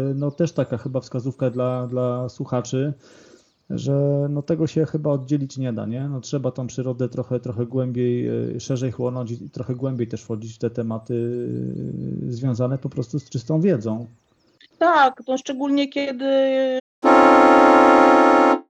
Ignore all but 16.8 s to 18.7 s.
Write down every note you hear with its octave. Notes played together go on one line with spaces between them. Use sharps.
C4 C#4 D#4 F4 A4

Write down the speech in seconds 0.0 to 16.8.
no też taka chyba wskazówka dla, dla słuchaczy, że no tego się chyba oddzielić nie da, nie? No trzeba tą przyrodę trochę, trochę głębiej, e, szerzej chłonąć i trochę głębiej też wchodzić w te tematy e, związane po prostu z czystą wiedzą. Tak, to szczególnie kiedy,